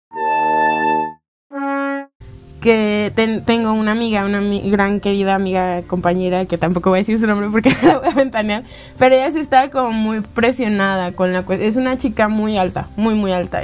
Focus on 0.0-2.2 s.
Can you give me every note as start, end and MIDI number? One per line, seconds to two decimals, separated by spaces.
0.14 1.08 39
0.14 1.08 81
1.53 1.98 61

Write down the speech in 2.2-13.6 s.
que tengo una amiga, una gran querida amiga, compañera, que tampoco voy a decir su nombre porque la voy a ventanear, pero ella sí está como muy presionada con la cuestión. Es una chica muy alta, muy, muy alta.